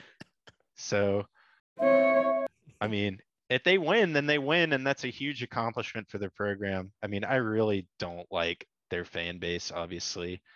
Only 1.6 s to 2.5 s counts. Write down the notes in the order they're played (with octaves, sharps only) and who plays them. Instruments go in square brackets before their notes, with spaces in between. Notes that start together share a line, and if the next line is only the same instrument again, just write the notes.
[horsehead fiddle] C4 C#5 [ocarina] E5